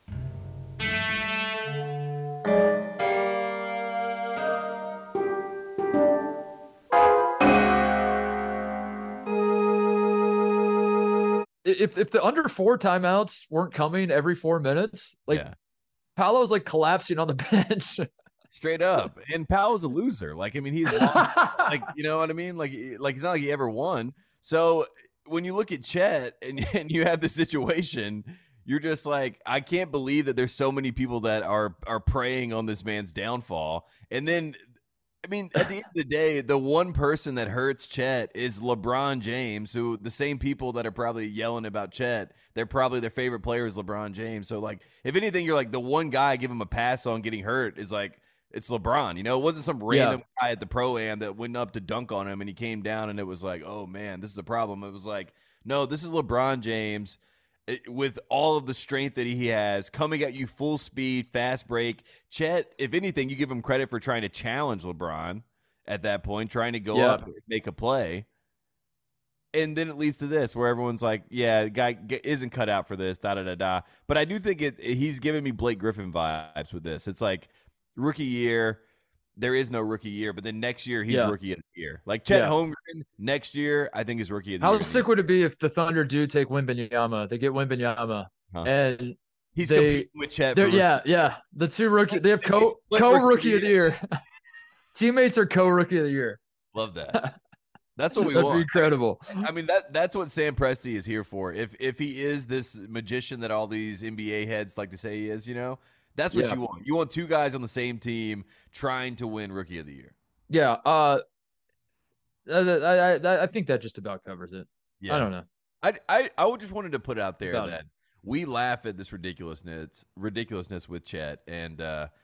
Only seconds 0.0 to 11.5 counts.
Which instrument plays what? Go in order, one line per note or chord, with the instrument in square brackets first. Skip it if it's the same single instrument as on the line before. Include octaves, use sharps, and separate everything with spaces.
[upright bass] F#1 C3
[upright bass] G2 F3 [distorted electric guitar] A3
[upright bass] G3
[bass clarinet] D3
[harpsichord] G#2 D5 [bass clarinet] F#3
[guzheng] G3 [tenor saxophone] A#3
[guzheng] D#4 A#4
[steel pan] G4
G4
D4
[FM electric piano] F4 G#4 C5 [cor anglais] B4
[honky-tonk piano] C#2 C4 F#4 D6 D#7
[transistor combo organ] G#3 G#4 A#4 D#6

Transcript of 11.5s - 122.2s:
if if the under four timeouts weren't coming every four minutes, like Yeah. Paolo was like collapsing on the bench. Straight up, and Powell's a loser. Like, I mean, he's lost, like, you know what I mean? Like, like it's not like he ever won. So when you look at Chet and and you have the situation, you're just like, I can't believe that there's so many people that are are preying on this man's downfall. And then, I mean, at the end of the day, the one person that hurts Chet is LeBron James, who the same people that are probably yelling about Chet, they're probably their favorite player is LeBron James. So like, if anything, you're like the one guy I give him a pass on getting hurt is like it's LeBron. You know, it wasn't some random guy at the pro am that went up to dunk on him and he came down and it was like, oh man, this is a problem. It was like, no, this is LeBron James eh, with all of the strength that he has coming at you full speed, fast break. Chet, if anything, you give him credit for trying to challenge LeBron at that point, trying to go Yeah. up and make a play. And then it leads to this, where everyone's like, "Yeah, the guy isn't cut out for this." Da da da da. But I do think it. He's giving me Blake Griffin vibes with this. It's like rookie year. There is no rookie year, but then next year he's Yeah. rookie of the year. Like Chet Yeah. Holmgren next year, I think is rookie of the How year. sick would it be if the Thunder do take Wembanyama? They get Wembanyama, Huh. and He's they- competing with Chet. Yeah, yeah. The two rookie, they have co co rookie of the year. Teammates are co rookie of the year. Love that. That's what we That'd be want. incredible. I mean that that's what Sam Presti is here for. If if he is this magician that all these NBA heads like to say he is, you know, that's what Yeah. you want. You want two guys on the same team trying to win Rookie of the Year. Yeah. Uh, I, I I think that just about covers it. Yeah, I don't know. I I I just wanted to put out there About it. that we laugh at this ridiculousness ridiculousness with Chet, and uh,